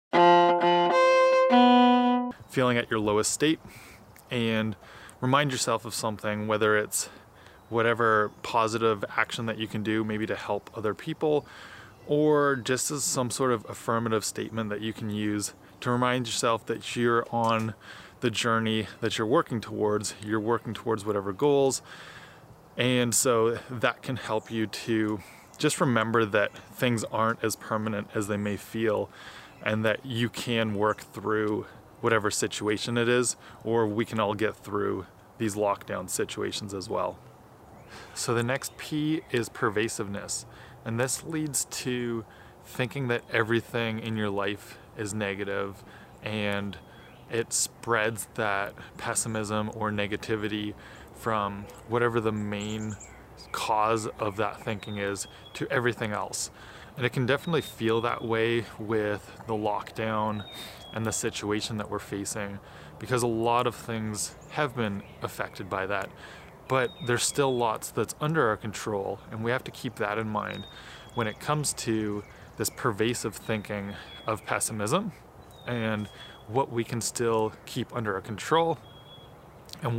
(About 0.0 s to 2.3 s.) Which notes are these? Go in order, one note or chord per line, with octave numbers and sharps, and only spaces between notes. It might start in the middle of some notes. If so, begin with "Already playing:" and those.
F3
F3
C5
B3